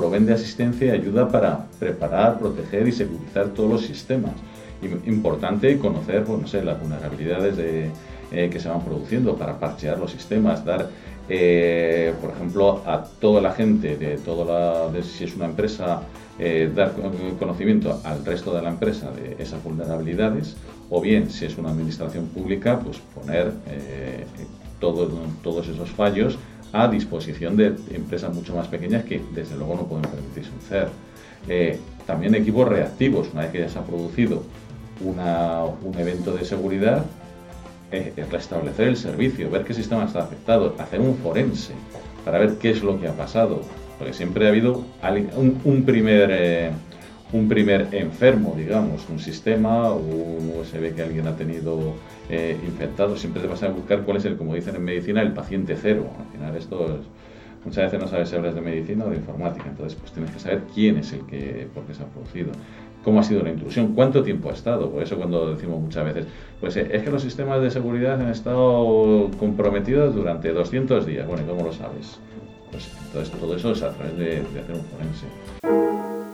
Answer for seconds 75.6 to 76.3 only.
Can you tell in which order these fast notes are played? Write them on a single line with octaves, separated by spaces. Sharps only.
E4 A#4 G#3